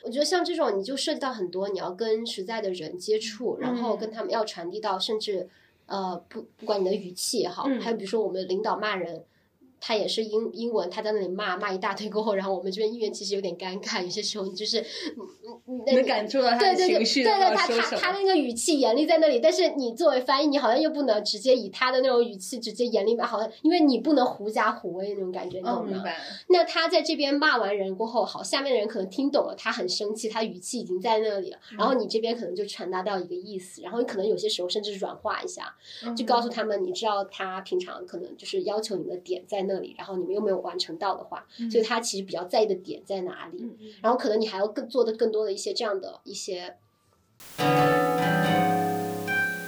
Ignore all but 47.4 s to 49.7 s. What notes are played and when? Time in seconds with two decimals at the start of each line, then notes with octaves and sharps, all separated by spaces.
47.58 D3 E3 B3 C#4
47.76 C#4 A4
48.18 E2 G3
48.43 G#2 F3 F#5
49.27 G5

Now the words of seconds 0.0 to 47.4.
我觉得像这种，你就涉及到很多你要跟实在的人接触，然后跟他们要传递到，甚至呃不不管你的语气也好，嗯还有比如说我们的领导骂人。他也是英英文，他在那里骂骂一大堆过后，然后我们这边议员其实有点尴尬，有些时候你就是，能感受到他的对对对情绪，对对，然他他。他那个语气严厉在那里，但是你作为翻译，你好像又不能直接以他的那种语气直接严厉吧，好像因为你不能狐假虎威那种感觉，你哦，懂吗？那他在这边骂完人过后，好，下面的人可能听懂了，他很生气，他语气已经在那里了，然后你这边可能就传达到一个意思，然后你可能有些时候甚至软化一下，就告诉他们，你知道他平常可能就是要求你的点在那里，然后你们又没有完成到的话，所以他其实比较在意的点在哪里，然后可能你还要更做的更多的一些这样的一些